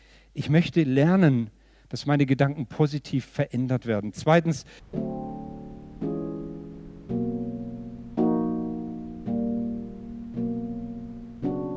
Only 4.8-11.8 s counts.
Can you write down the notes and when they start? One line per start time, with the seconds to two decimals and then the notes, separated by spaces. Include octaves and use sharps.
4.93 D3 F#3 A3 C4
6.01 E3 G#3 C#4 F4 G#4
7.09 B2 F#3 A#3
8.17 F3 A#3 D#4 F#4
9.26 A#2 G3 A#3
10.34 B2 F#3 A#3
11.42 C#3 F#3 B3 D4 F#4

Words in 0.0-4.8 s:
ich möchte lernen, dass meine Gedanken positiv verändert werden. Zweitens,